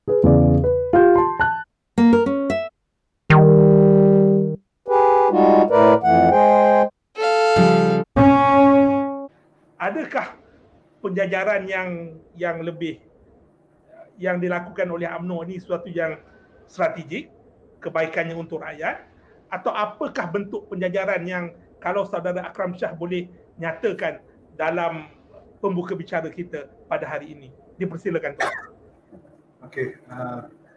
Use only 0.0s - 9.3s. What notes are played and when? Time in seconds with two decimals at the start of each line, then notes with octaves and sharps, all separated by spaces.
0.08 G#4 B4
0.23 E2 C#3 D5
0.64 B4
0.93 F4 G4 G6
1.16 A5 C6
1.40 A5 F#6
1.98 A#3
2.13 A#4
2.26 C#4
2.50 E5
3.30 D#3 G3
4.88 G4 G#4 B4
5.30 G3 G#3 D#4 F4 F#4
5.70 A2 A3 A#4 B4 D5
6.04 F2 E3 A3 F#5
6.31 G#3 G#4 C5 G5
7.17 A4 F5
7.56 C#3 F3 G3
8.18 C#4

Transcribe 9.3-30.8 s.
adakah penjajaran yang yang lebih yang dilakukan oleh AMNO ini suatu yang strategik kebaikannya untuk rakyat atau apakah bentuk penjajaran yang kalau saudara Akram Shah boleh nyatakan dalam pembuka bicara kita pada hari ini. Dipersilakan. Okey. Uh,